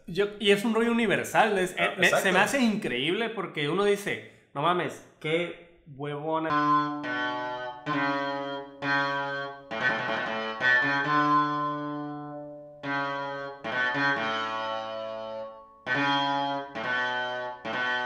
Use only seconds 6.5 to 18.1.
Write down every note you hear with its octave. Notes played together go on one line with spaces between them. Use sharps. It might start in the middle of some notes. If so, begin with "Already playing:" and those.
Already playing: D3
B2
D3
C#3
C#3
A2
B2
A2
B2
A2
B2
A2
B2
C#3
D3
C#3
A2
B2
C#3
A2
B2
C#3
A2
B2
A2
B2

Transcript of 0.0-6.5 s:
Yo- y es un rollo universal. es- Ah, eh, me- se me hace increíble porque uno dice, no mames, qué huevona